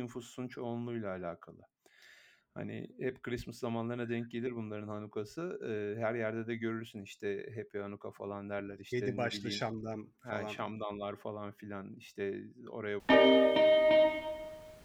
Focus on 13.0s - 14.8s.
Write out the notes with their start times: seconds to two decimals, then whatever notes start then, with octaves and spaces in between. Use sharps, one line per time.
13.09 C4 D#4 G4 A#4 D5
13.56 D#4
13.91 D#4